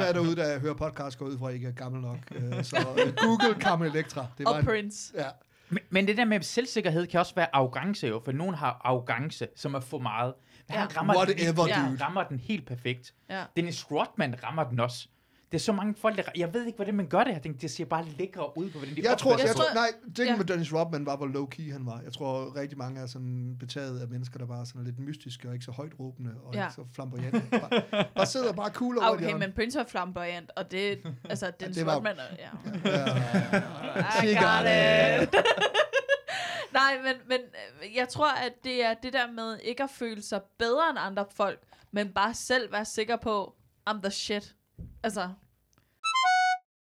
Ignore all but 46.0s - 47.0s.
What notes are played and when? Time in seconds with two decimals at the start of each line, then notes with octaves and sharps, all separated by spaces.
46.04 E6
46.14 C6
46.24 F#5